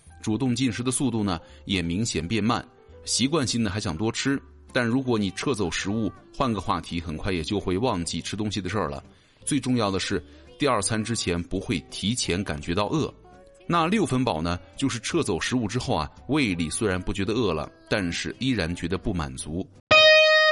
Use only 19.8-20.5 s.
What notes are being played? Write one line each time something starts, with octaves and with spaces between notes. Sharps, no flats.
D#5